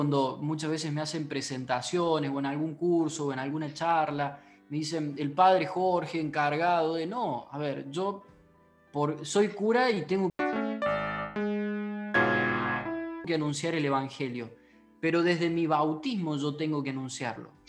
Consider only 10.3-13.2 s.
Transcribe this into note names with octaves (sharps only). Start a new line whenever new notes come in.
D4 F#4
A3 C#4
G#1 D5
G#3
G1 G#2 B2 F4 C#5 G#6
E4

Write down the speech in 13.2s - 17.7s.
que anunciar el Evangelio, pero desde mi bautismo yo tengo que anunciarlo.